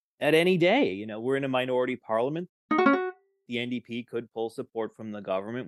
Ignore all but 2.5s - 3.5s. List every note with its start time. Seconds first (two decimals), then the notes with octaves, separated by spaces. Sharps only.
2.71 D#4
2.78 F#4
2.86 C#4
2.93 F#4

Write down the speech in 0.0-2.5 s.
at any day. You know, we're in a minority parliament.